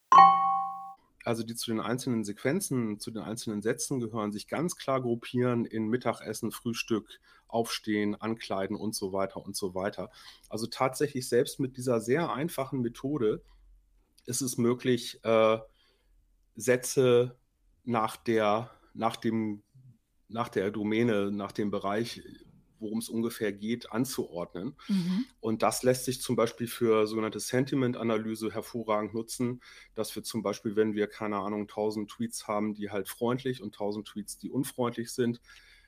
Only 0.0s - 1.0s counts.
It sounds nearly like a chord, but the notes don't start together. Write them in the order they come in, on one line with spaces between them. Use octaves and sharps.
C6 C#6 G5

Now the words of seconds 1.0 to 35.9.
also die zu den einzelnen Sequenzen, zu den einzelnen Sätzen gehören, sich ganz klar gruppieren in Mittagessen, Frühstück, Aufstehen, Ankleiden und so weiter und so weiter. Also tatsächlich selbst mit dieser sehr einfachen Methode ist es möglich, äh, Sätze nach der, nach dem, nach der Domäne, nach dem Bereich worum es ungefähr geht, anzuordnen. Mhm. Und das lässt sich zum Beispiel für sogenannte Sentiment-Analyse hervorragend nutzen, dass wir zum Beispiel, wenn wir, keine Ahnung, 1000 Tweets haben, die halt freundlich und 1000 Tweets, die unfreundlich sind,